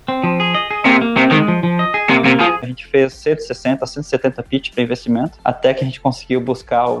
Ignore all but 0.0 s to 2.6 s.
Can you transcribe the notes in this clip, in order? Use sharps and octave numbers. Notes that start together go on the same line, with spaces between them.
C4
F3
G#4
D#5
G#4
C3 A#3
A#3
C3 C4
D#3 G#3
F3
F3
D#5
G#4
C3 A#3
C3 A#3
F3 G#4